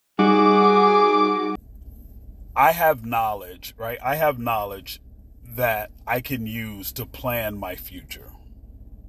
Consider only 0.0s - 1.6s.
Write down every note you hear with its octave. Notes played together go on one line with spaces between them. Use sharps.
G3 D#4 F#4 G#4 D6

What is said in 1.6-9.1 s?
i have knowledge right i have knowledge that i can use to plan my future.